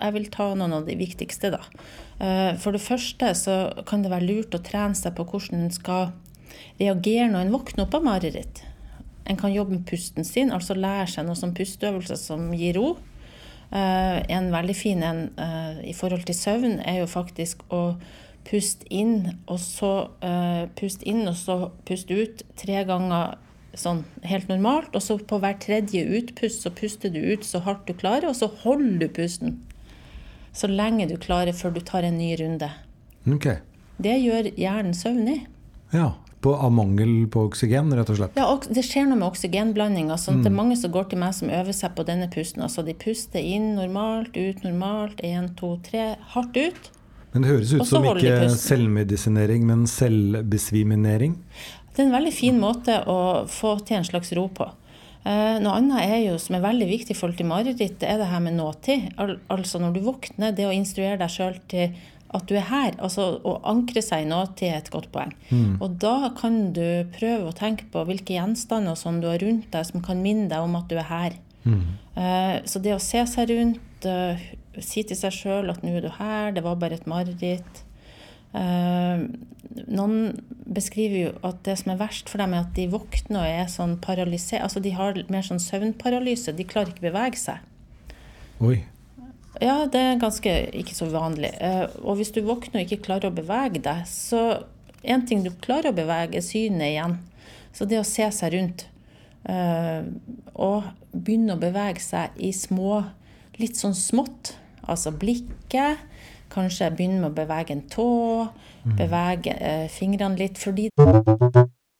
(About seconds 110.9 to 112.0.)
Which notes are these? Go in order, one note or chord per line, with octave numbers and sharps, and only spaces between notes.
D3
F#2
A2
A2
B2
B2